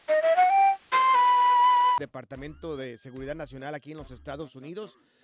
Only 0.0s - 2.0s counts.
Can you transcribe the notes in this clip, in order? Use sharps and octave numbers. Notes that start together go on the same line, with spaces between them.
D#5
E5
F#5
G5
C6
B5